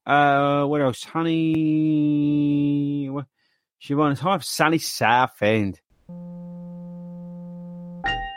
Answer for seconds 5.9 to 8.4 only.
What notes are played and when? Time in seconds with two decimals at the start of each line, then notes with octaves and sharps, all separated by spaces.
6.09 F3
8.04 E1 G5 A#6 F7